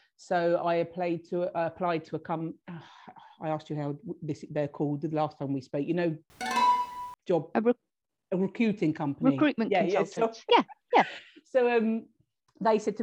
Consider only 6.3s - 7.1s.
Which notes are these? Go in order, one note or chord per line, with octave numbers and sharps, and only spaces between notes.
F#5
A5
C5
B5